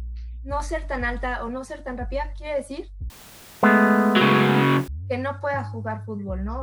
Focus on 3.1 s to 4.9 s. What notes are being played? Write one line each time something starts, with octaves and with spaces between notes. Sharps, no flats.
G#3 A3 B3
C#3 F#3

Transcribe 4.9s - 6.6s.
que no pueda jugar fútbol, ¿no?